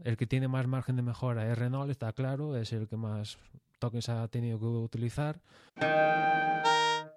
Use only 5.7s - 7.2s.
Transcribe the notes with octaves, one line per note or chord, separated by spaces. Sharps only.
D#3 G5
A#4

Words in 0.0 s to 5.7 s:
El que tiene más margen de mejora es Renault, está claro, es el que más tokens ha tenido que utilizar.